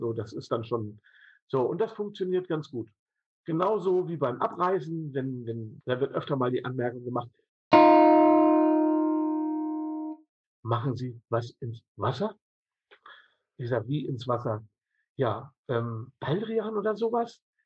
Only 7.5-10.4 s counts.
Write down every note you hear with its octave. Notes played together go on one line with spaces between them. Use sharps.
D#4 F4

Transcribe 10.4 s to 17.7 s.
machen Sie was ins Wasser? Ich sage, wie ins Wasser? Ja, ähm, Baldrian oder sowas?